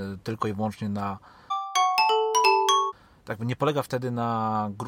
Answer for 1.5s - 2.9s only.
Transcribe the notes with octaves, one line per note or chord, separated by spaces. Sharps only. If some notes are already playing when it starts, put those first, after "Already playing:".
Already playing: G5 D6
F#5 C#6
A5
A4
B5
G4 A5
C#6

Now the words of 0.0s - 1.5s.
tylko i wyłącznie na